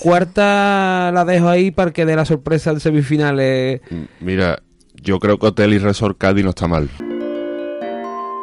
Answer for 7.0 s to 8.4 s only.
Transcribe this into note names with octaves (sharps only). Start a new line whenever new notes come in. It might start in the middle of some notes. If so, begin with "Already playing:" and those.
Already playing: A#3 D4 F4
C5
D5
C5
D5
A#3 E4 G4 F5
C6
C6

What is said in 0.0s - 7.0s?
cuarta la dejo ahí para que dé la sorpresa en semifinales. Mira, yo creo que Hotel y Resort Cádiz no está mal.